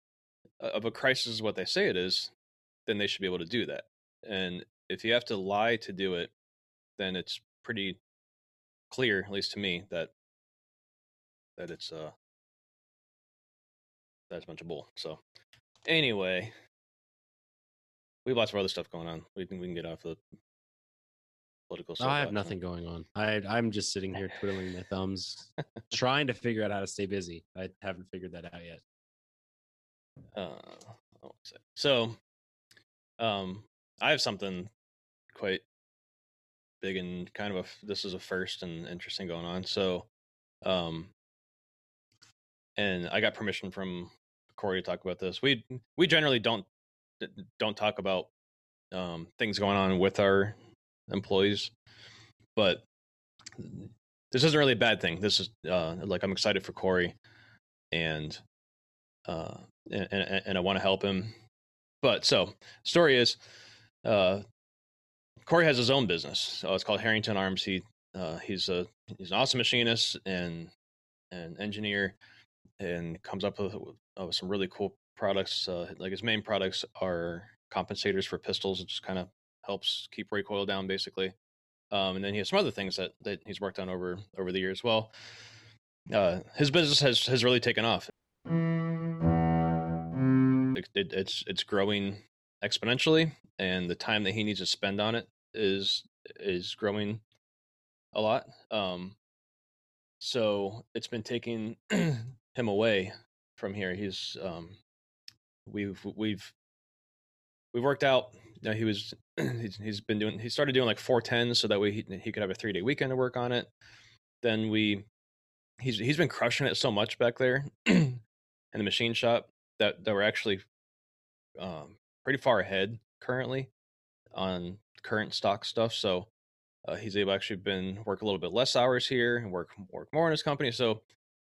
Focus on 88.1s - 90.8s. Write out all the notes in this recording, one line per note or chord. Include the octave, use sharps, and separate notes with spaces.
E3
E2
C3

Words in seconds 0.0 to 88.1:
of a crisis as what they say it is, then they should be able to do that. And if you have to lie to do it, then it's pretty clear, at least to me, that that it's uh that's a bunch of bull. So anyway, we have lots of other stuff going on. We can we can get off the political. No, I have nothing going on. I I'm just sitting here twiddling my thumbs, trying to figure out how to stay busy. I haven't figured that out yet. uh what was it? so um i have something quite big and kind of a this is a first and interesting going on so um and i got permission from corey to talk about this we we generally don't don't talk about um things going on with our employees but this isn't really a bad thing this is uh like i'm excited for corey and uh and, and, and I want to help him. But so story is, uh, Corey has his own business. So it's called Harrington Arms. He Uh, he's a he's an awesome machinist and an engineer, and comes up with, with some really cool products. Uh, like his main products are compensators for pistols, which just kind of helps keep recoil down, basically. Um, and then he has some other things that, that he's worked on over over the years. Well, uh, his business has has really taken off.